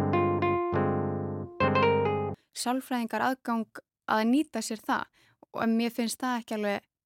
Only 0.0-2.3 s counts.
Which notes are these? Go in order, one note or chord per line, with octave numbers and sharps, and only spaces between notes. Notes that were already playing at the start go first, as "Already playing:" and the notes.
Already playing: G2 D3 G#3 C4
F4
F4
G2 D3 G#3 C4
G2 D3 G#3 C4 C5
C5
A#4
G#4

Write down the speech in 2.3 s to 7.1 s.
sálfræðingar aðgang að nýta sér það. Og mér finnst það ekki alveg